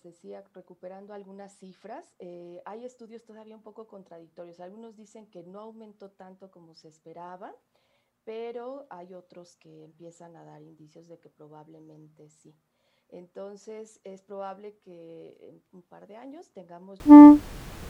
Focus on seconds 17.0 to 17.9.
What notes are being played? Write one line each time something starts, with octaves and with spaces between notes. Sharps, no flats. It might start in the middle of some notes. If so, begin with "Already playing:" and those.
D4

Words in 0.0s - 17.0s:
decía, recuperando algunas cifras. Eh, hay estudios todavía un poco contradictorios. Algunos dicen que no aumentó tanto como se esperaba, pero hay otros que empiezan a dar indicios de que probablemente sí. Entonces es probable que en un par de años tengamos